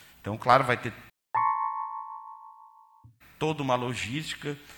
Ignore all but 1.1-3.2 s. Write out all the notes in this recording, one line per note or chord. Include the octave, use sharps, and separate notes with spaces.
A5 A#5 C6 C#6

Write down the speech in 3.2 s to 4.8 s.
toda uma logística.